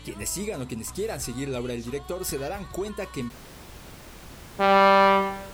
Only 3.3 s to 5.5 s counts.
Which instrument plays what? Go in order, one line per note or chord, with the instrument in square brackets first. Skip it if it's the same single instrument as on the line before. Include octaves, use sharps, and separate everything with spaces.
[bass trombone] G3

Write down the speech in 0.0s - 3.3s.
Quienes sigan o quienes quieran seguir la obra del director se darán cuenta que en